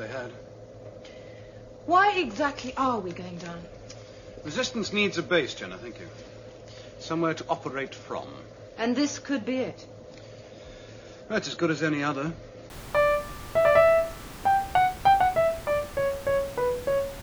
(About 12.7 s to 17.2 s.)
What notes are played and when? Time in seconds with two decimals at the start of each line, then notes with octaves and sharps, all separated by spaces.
12.95 D5
13.55 E5
13.65 D5
13.75 E5
14.45 G5
14.75 F#5
15.05 G5
15.20 F#5
15.36 E5
15.67 D5
15.97 C#5
16.27 C#5
16.57 B4
16.87 C#5